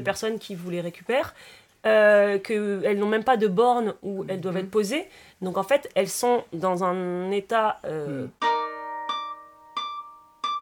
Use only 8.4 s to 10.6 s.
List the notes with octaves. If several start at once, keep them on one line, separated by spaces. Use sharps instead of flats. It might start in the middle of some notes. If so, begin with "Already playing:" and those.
D#4 A#4 D5 D6
D6
D6
D6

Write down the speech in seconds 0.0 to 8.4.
personnes qui vous les récupèrent, euh, qu'elles n'ont même pas de bornes où elles doivent mm. être posées. Donc en fait, elles sont dans un état mm.